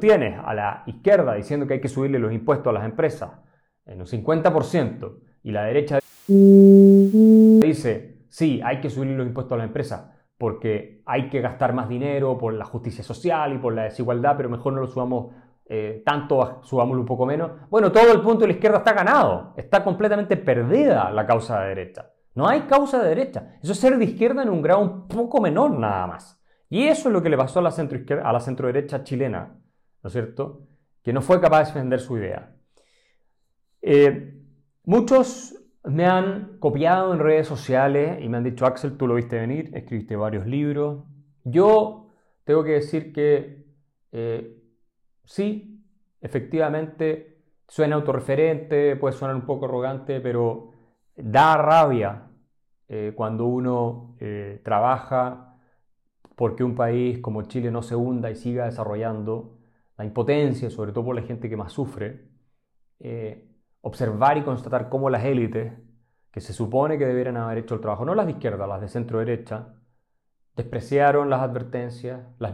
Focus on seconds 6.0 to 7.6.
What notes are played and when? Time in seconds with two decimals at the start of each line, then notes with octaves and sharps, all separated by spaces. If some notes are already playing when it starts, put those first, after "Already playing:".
6.30 G3
7.13 A3